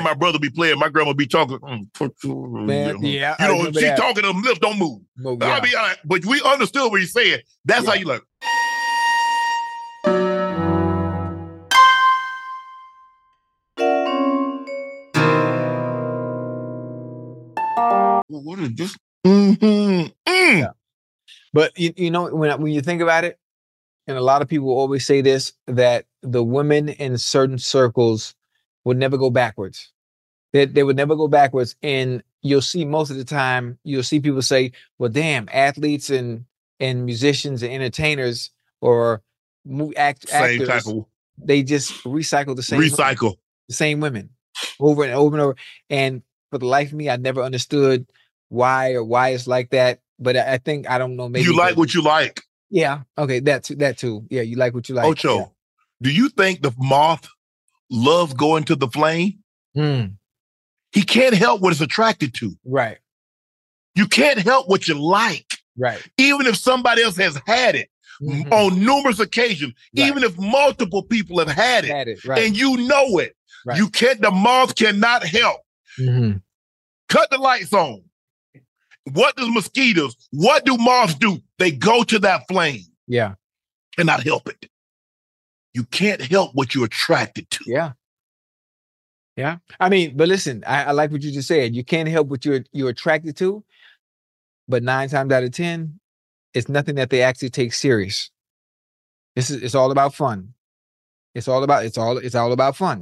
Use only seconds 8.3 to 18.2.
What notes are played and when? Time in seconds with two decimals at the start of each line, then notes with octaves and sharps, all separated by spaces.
8.44 A#5
10.04 F#3 D5
10.52 F#2 E3
11.71 C6 G6
13.77 C#4 F4 A#4 D5 E5 F#5
14.06 C4 C#4 C#5
14.67 C#5
15.14 B2 D#3 E3 A#3 C4
17.57 A5
17.77 A#3
17.90 G3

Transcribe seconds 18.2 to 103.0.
well, what is this? Mhm, mm. But you, you know, when when you think about it, and a lot of people always say this that the women in certain circles would never go backwards. They, they would never go backwards. And you'll see most of the time, you'll see people say, well, damn, athletes and and musicians and entertainers or act, Same actors, of they just recycle the same women recycle. the same women over and over and over. And for the life of me, I never understood why or why it's like that. But I think I don't know. Maybe you like what you like. yeah. Okay. That too. That too. Yeah. You like what you like. Ocho, do you think the moth loves going to the flame? Yeah. Hmm. He can't help what it's attracted to. Right. You can't help what you like. Right. Even if somebody else has had it Mhm. on numerous occasions, Right. even if multiple people have had it, Had it. Right. and you know it, Right. you can't, the moth cannot help. Mhm. Cut the lights on. What does mosquitoes, what do moths do? They go to that flame Yeah. and not help it. You can't help what you're attracted to. Yeah. Yeah. I mean, but listen, I, I like what you just said. You can't help what you're you're attracted to, but nine times out of ten, it's nothing that they actually take serious. This is it's all about fun. It's all about it's all it's all about fun.